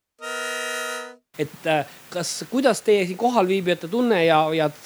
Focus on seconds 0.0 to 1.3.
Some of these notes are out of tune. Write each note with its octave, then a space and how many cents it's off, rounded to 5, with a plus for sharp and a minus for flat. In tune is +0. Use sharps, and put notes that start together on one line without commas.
B3 +0 A#4 +0 D#5 +35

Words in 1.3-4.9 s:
et äh, kas, kuidas teie siin kohalviibijate tunne ja, ja